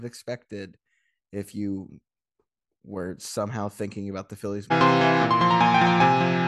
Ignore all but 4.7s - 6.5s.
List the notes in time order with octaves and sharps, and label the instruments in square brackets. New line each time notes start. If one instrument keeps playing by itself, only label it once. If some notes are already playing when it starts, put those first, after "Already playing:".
Already playing: [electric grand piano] C3 E3 F5 G#5
C3 C6
E3
A#2
C6
F3 C6
A#5
A#2 G#5
G5
F3
G5
C3 G#5
F3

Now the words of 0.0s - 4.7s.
expected if you were somehow thinking about the Phillies